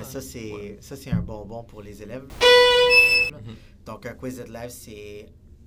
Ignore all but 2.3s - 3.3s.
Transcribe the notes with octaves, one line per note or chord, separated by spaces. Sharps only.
B4
E7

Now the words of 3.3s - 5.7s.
là. Mhm. Donc, un quiz de live, c'est